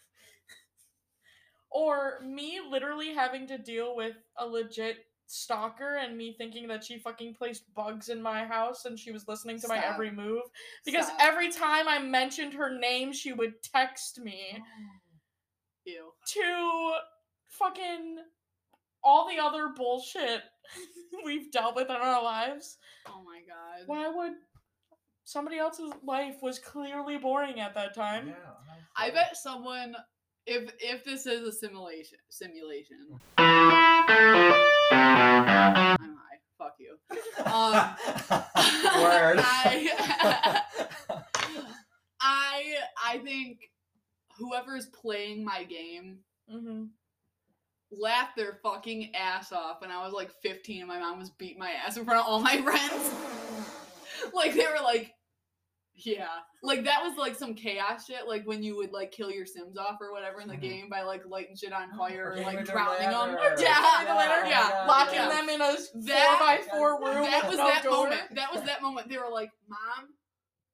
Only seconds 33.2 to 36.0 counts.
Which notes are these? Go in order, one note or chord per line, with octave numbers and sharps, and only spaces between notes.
E3
E4
A3
F3
D5
C3
B2
G2
F#3